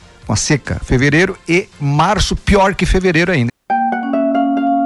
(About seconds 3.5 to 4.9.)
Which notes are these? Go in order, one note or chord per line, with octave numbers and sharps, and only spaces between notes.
A#3 G5
F#5
C#4
E5
C#4 F5
F5
C#4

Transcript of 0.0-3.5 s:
com a seca. Fevereiro e março, pior que fevereiro ainda.